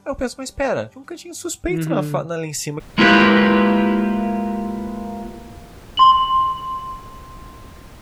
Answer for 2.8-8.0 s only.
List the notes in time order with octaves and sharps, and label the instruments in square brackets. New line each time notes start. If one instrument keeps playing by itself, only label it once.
[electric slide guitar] G#3 A#3 E4 F4 G4 B4
[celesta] C6 F#7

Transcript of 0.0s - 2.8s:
Aí eu penso, mas espera, tinha um cantinho suspeito na, fa- na- lá em cima